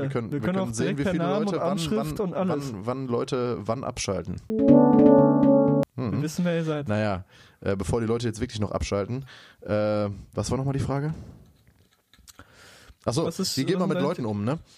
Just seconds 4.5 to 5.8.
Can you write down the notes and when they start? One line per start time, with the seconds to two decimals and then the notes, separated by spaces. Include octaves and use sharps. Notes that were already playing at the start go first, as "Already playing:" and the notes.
Already playing: A3
4.59 C#4
4.68 D3 B3 D4
4.93 A3
4.99 D4
5.06 C#4
5.18 D3
5.43 A3 C#4
5.68 D3